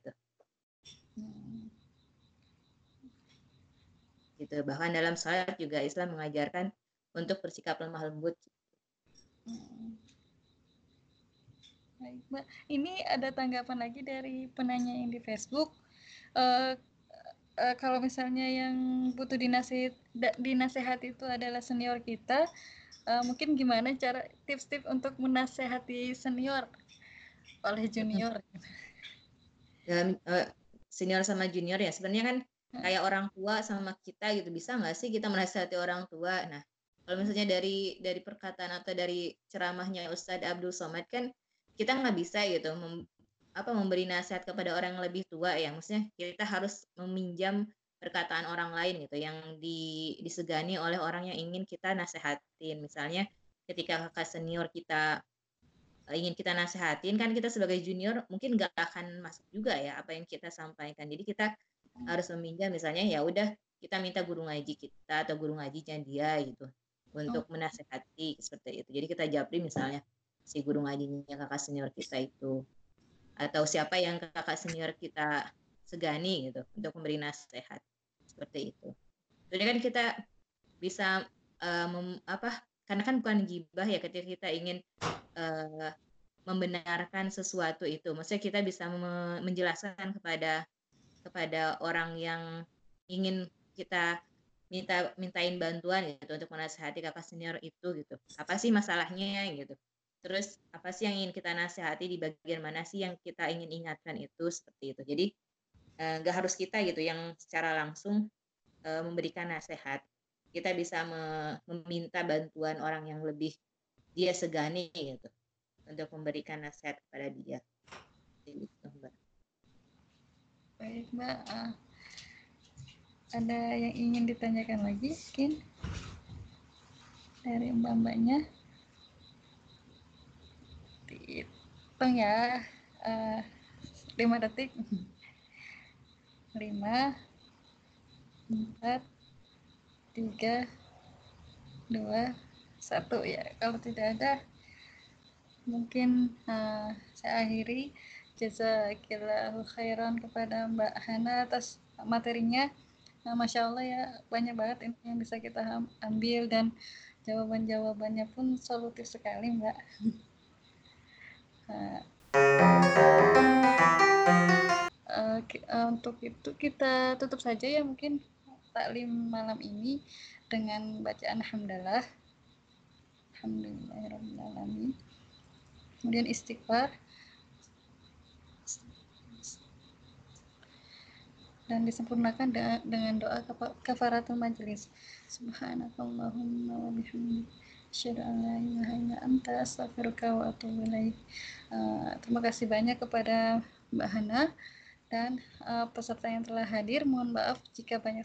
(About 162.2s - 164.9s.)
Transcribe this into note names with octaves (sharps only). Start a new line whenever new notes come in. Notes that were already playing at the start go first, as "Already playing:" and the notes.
C#3
F2
C#5
D#2
E2
C4
B3
E3
G4
F3
F#4
F4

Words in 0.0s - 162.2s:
itu hmm. gitu bahkan dalam sholat juga Islam mengajarkan untuk bersikap lemah lembut hmm. Baik, Mbak. Ini ada tanggapan lagi dari penanya yang di Facebook. Uh, uh, kalau misalnya yang butuh dinasehat dinasehat itu adalah senior kita, uh, mungkin gimana cara tips-tips untuk menasehati senior oleh junior? Dan uh, senior sama junior ya sebenarnya kan kayak orang tua sama kita gitu bisa nggak sih kita menasehati orang tua? Nah kalau misalnya dari dari perkataan atau dari ceramahnya Ustadz Abdul Somad kan kita nggak bisa gitu apa memberi nasihat kepada orang yang lebih tua ya maksudnya kita harus meminjam perkataan orang lain gitu yang di, disegani oleh orang yang ingin kita nasehatin. Misalnya ketika kakak senior kita eh, ingin kita nasehatin kan kita sebagai junior mungkin gak akan masuk juga ya apa yang kita sampaikan. Jadi kita harus meminjam misalnya ya udah kita minta guru ngaji kita atau guru ngajinya dia gitu untuk menasehati seperti itu. Jadi kita japri misalnya si guru ngajinya kakak senior kita itu atau siapa yang kakak senior kita segani gitu untuk memberi nasihat seperti itu. Jadi kan kita bisa uh, mem, apa karena kan bukan gibah ya ketika kita ingin uh, membenarkan sesuatu itu. Maksudnya kita bisa me menjelaskan kepada kepada orang yang ingin kita minta mintain bantuan gitu untuk menasihati kakak senior itu gitu. Apa sih masalahnya gitu terus apa sih yang ingin kita nasihati di bagian mana sih yang kita ingin ingatkan itu seperti itu jadi nggak uh, harus kita gitu yang secara langsung uh, memberikan nasihat. Kita bisa me meminta bantuan orang yang lebih dia segani gitu untuk memberikan nasihat kepada dia. Gitu mbak. Baik mbak uh, ada yang ingin ditanyakan lagi mungkin dari mbak-mbaknya? Dihitung ya uh, lima detik lima empat tiga dua satu. Ya kalau tidak ada mungkin uh, saya akhiri. Jazakillahu khairan kepada Mbak Hana atas materinya. Nah, Masya Allah ya banyak banget ini yang bisa kita ambil dan jawaban-jawabannya pun solutif sekali Mbak. Nah,